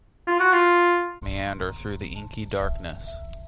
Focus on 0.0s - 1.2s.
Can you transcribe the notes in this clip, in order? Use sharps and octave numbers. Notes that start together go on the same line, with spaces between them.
F4
F#4
F4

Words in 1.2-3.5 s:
meander through the inky darkness,